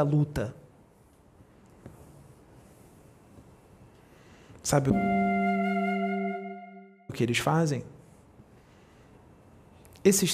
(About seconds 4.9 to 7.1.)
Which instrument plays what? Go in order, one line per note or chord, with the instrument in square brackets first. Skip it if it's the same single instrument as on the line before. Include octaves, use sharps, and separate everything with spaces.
[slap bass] G3 [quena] F5